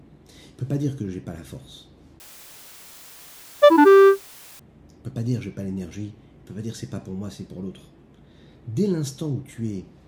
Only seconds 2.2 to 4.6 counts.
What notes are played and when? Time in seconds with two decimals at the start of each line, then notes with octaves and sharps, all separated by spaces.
3.63 D5
3.70 E4
3.78 D4
3.85 G4